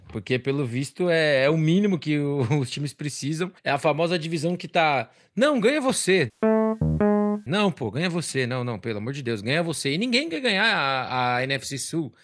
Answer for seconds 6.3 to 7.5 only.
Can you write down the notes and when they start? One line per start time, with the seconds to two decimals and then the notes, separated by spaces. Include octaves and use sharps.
6.43 A3
6.81 D#2
7.00 G#3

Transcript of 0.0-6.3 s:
Porque pelo visto é, é o mínimo que o, os times precisam. É a famosa divisão que tá. Não, ganha você.